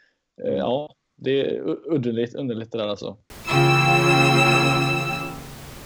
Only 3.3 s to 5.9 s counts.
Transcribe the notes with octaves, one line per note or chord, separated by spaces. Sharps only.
C#3 E3 A#3 F4 G5 E6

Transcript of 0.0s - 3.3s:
ja, det är underligt, underligt det där alltså.